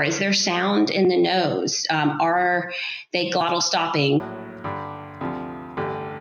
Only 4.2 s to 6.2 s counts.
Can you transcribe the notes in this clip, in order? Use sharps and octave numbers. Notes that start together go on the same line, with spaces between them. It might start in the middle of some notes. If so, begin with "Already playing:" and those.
Already playing: A#1 A2 F#3
G2 D3 G3
D2 C3 F3
A1 G2 D3 G3